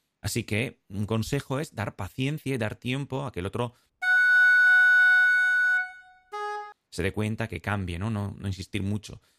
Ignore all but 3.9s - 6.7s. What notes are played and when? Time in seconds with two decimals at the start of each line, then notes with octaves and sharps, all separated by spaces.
4.02 F#5
6.33 G#4